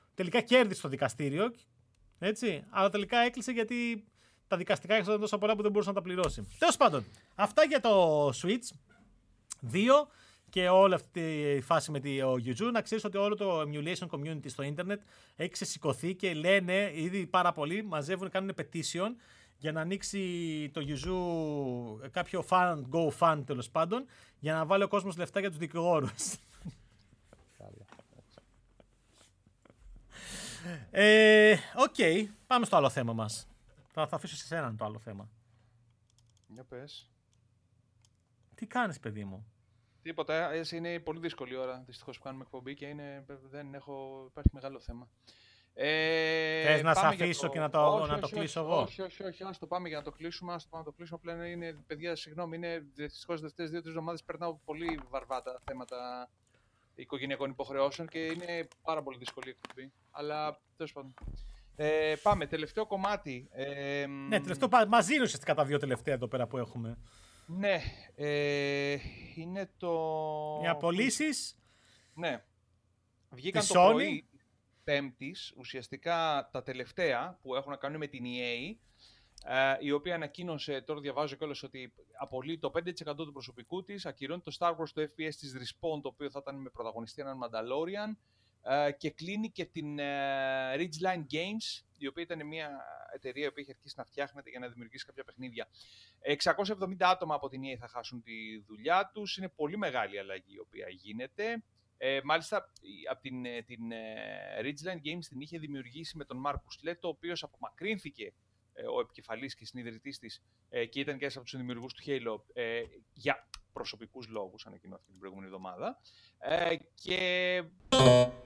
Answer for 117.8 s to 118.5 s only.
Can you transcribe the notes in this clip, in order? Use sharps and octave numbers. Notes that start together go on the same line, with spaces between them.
C4
C3
B2